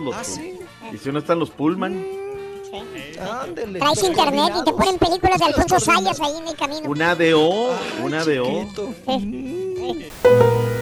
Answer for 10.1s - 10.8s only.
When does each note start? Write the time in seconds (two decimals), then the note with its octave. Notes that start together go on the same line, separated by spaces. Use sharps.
10.25 A#2 G#3 B3 B4
10.41 A#4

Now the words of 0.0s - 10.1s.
Los Ah, que- sí. Y si no están los Pullman, Ándele. Traes internet y te ponen películas de Los Alfonso. Sayas ahí en el camino. una ADO, una ADO. Chiquito.